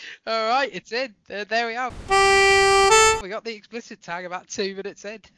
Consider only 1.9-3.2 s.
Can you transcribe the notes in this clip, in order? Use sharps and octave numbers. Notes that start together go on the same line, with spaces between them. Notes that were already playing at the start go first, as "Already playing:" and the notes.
G4
A4